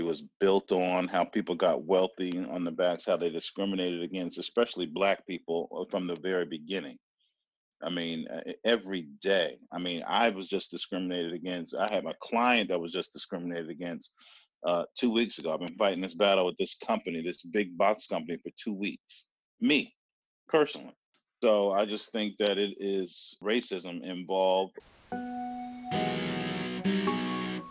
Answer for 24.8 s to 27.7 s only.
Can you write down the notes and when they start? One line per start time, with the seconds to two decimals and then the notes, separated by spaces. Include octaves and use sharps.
25.12 B3 F#5
25.92 D#2 E3 F#3 G#3 B3
26.85 F#3 G3 D#4
27.07 B3 G#4 C#6